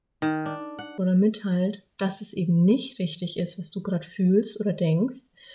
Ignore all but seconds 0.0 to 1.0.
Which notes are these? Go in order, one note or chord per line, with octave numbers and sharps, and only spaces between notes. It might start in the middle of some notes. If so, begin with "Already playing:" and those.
D#3
D4
F#5